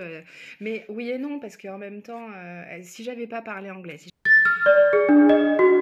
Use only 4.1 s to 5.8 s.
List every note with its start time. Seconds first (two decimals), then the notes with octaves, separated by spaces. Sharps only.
4.25 A6
4.45 F6
4.66 D5
4.93 G#4
5.09 D4
5.29 D#5
5.59 F#4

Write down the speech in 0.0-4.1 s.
euh, Mais oui et non, parce qu'en même temps, euh, si j'avais pas parlé anglais, si